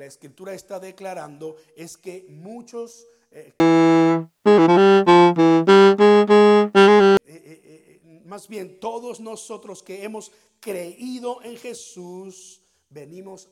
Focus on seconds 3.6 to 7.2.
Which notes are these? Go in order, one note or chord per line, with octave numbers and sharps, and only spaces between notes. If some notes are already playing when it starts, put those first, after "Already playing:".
Already playing: E3
G#3
E3
F3
G3
F3
E3
G3
G#3
G#3
G3
G#3
G3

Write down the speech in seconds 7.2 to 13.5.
eh, eh, más bien todos nosotros que hemos creído en Jesús, venimos